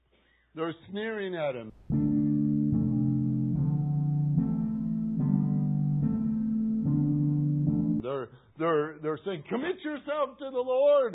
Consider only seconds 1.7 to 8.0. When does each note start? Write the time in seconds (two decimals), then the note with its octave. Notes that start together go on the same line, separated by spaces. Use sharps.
1.90 D3 A3 D4
2.72 C3 F3 A3 D4
3.55 D3 F3 A3 C4
4.37 E3 A3 C4
5.19 D3 G3 B3
6.02 E3 A3 C4
6.85 D3 F3 B3 D4
7.67 E3 A3 D4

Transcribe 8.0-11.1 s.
They're, they're, they're saying, commit yourself to the Lord.